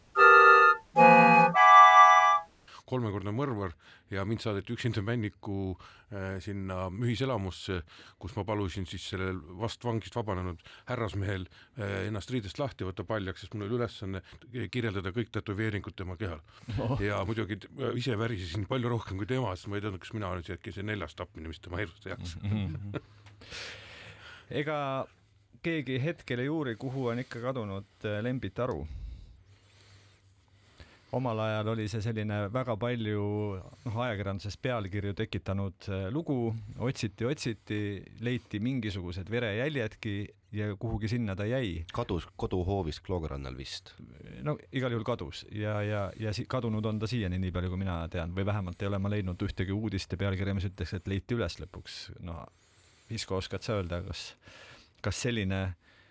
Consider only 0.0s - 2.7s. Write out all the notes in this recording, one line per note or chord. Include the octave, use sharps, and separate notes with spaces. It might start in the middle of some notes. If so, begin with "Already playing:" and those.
B2 G4 A#4 A5 D#6 F6
C3 E3 F3 A#3 B4 G#5
E5 F#5 G#5 B5 D6